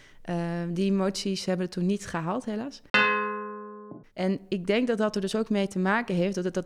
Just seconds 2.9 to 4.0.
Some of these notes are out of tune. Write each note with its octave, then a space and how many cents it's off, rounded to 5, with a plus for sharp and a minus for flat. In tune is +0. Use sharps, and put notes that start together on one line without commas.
G#3 +10 C5 -40 A5 +30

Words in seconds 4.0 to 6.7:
En ik denk dat dat er dus ook mee te maken heeft dat het dat